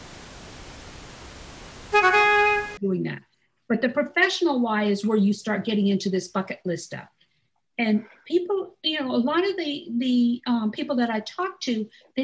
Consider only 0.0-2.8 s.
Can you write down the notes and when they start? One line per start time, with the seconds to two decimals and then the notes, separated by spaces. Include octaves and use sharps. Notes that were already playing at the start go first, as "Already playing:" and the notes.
1.93 G#4
2.03 F#4
2.12 G#4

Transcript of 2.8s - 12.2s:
doing that? But the professional why is where you start getting into this bucket list stuff. And people, you know, a lot of the the um, people that I talk to, they